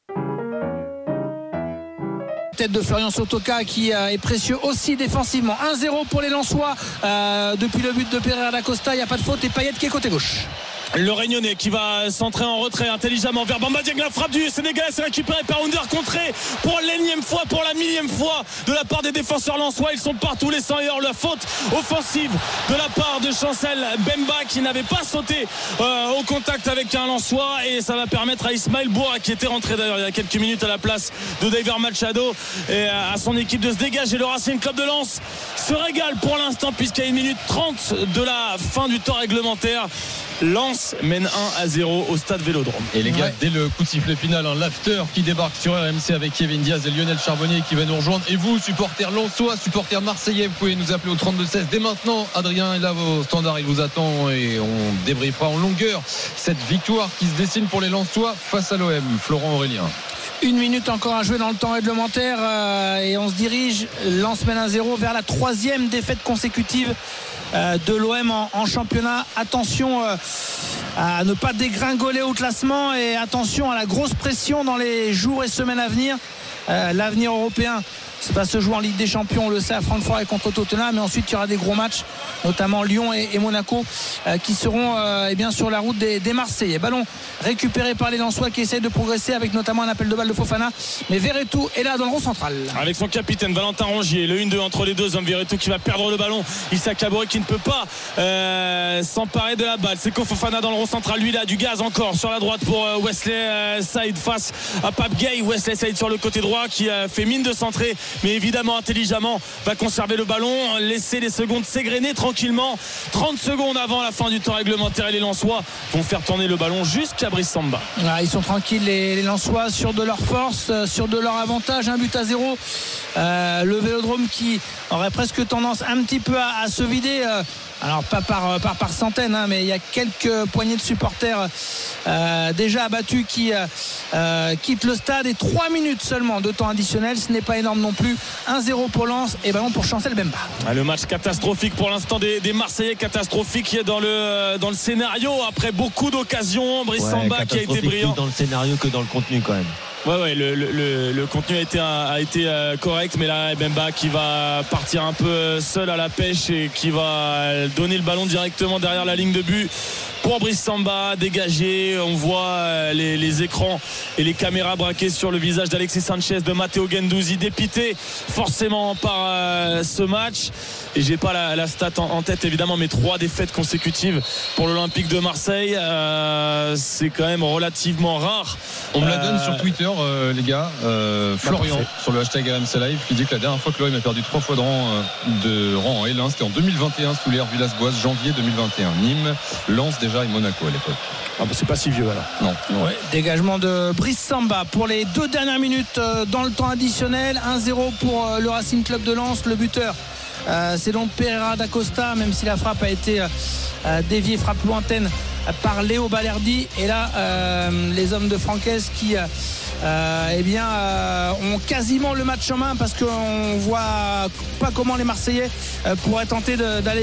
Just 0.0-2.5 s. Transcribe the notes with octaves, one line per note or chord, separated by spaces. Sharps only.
G4
C#3 E3 G3 G#4
G#4
A#3 A#4
D#5
E2 C#4 C#5
C#3 E3 G3 D#4 D#5
E2 E4 E5
C#3 E3 G3
C#5
D#5
E5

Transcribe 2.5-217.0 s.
tête de Florian Sotoka qui euh, est précieux aussi défensivement. 1-0 pour les Lensois euh, depuis le but de Pereira da Costa. Il n'y a pas de faute et Payet qui est côté gauche. Le Réunionnais qui va centrer en retrait intelligemment vers Bamba Dieng. La frappe du Sénégal c'est récupéré par Under contré pour l'énième fois, pour la millième fois de la part des défenseurs lensois. Ils sont partout les 100 heures. La faute offensive de la part de Chancel Bemba qui n'avait pas sauté euh, au contact avec un lensois et ça va permettre à Ismaël Boura qui était rentré d'ailleurs il y a quelques minutes à la place de David Machado et à son équipe de se dégager. Le Racing Club de Lens se régale pour l'instant puisqu'à une minute 30 de la fin du temps réglementaire. Mène 1 à 0 au stade Vélodrome. Et les gars, Ouais. dès le coup de sifflet final, hein, l'after qui débarque sur RMC avec Kevin Diaz et Lionel Charbonnier qui va nous rejoindre. Et vous, supporters lensois, supporters marseillais, vous pouvez nous appeler au 32-16 dès maintenant. Adrien est là au standard, il vous attend et on débriefera en longueur cette victoire qui se dessine pour les lensois face à l'OM. Florent Aurélien. Une minute encore à jouer dans le temps réglementaire euh, et on se dirige, Lens mène 1-0 vers la troisième défaite consécutive euh, de l'OM en, en championnat. Attention euh, à ne pas dégringoler au classement et attention à la grosse pression dans les jours et semaines à venir. Euh, L'avenir européen ça va se jouer en Ligue des Champions, on le sait, à Francfort et contre Tottenham. Mais ensuite, il y aura des gros matchs, notamment Lyon et, Monaco, euh, qui seront euh, eh bien, sur la route des, des Marseillais. Ballon récupéré par les Lensois qui essayent de progresser avec notamment un appel de balle de Fofana. Mais Verretou est là dans le rond central. Avec son capitaine Valentin Rongier, le 1-2 entre les deux hommes, Verretou qui va perdre le ballon. Issa Kabore qui ne peut pas euh, s'emparer de la balle. C'est Kofofana dans le rond central. Lui, a du gaz encore sur la droite pour Wesley Saïd face à Pape Gay. Wesley Saïd sur le côté droit qui fait mine de centrer, mais évidemment intelligemment va conserver le ballon, laisser les secondes s'égrener tranquillement. 30 secondes avant la fin du temps réglementaire et les Lensois vont faire tourner le ballon jusqu'à Brice Samba. Voilà, ils sont tranquilles, les, les Lensois, sur de leur force, euh, sur de leur avantage. Un but à zéro. Euh, le vélodrome qui aurait presque tendance un petit peu à, à se vider. euh, alors, pas par, euh, par, par centaines, hein, mais il y a quelques poignées de supporters euh, déjà abattus qui euh, quittent le stade. Et 3 minutes seulement de temps additionnel. Ce n'est pas énorme non plus. 1-0 pour Lens et ballon pour Chancel Bemba. Ah, Le match catastrophique pour l'instant des, des Marseillais, catastrophique qui est dans le, dans le scénario après beaucoup d'occasions. Brice Ouais, Samba qui a été brillant. plus dans le scénario que dans le contenu quand même. Ouais, ouais, le, le- le- contenu a été, a été euh, correct, mais là, Bemba qui va partir un peu seul à la pêche et qui va donner le ballon directement derrière la ligne de but pour Brice Samba, dégagé. On voit euh, les, les écrans et les caméras braquées sur le visage d'Alexis Sanchez, de Matteo Gendouzi, dépité forcément par euh, ce match. Et j'ai pas la, la stat en, en tête évidemment, mais trois défaites consécutives pour l'Olympique de Marseille. Euh, c'est quand même relativement rare. On me la donne Euh, sur Twitter, euh, les gars. Euh, Florian, parfait. sur le hashtag RMC Live, qui dit que la dernière fois que l'OM a perdu trois fois de rang, euh, de rang en L1, c'était en 2021 sous l'ère Villas-Boas, janvier 2021. Nîmes, Lens déjà et Monaco à l'époque. Ah bah c'est pas si vieux alors. Non. Ouais, dégagement de Brice Samba pour les deux dernières minutes euh, dans le temps additionnel. 1-0 pour le Racing Club de Lens. Le buteur, c'est donc Pereira da Costa, même si la frappe a été euh, euh, déviée, frappe lointaine euh, par Léo Balerdi. Et là, euh, les hommes de Francaise qui euh, euh, eh bien, euh, ont quasiment le match en main parce qu'on voit pas comment les Marseillais euh, pourraient tenter d'aller